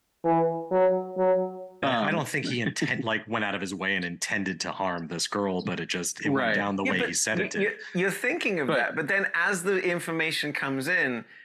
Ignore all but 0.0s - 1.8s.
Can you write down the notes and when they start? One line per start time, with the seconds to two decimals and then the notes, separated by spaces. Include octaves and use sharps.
0.24 E3
0.71 F#3
1.17 F#3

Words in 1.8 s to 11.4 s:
I, I Um, don't think he intent like went out of his way and intended to harm this girl, but it just it Right. went down the Yeah, way he said it You, you're you're thinking of But- that, but then as the information comes in,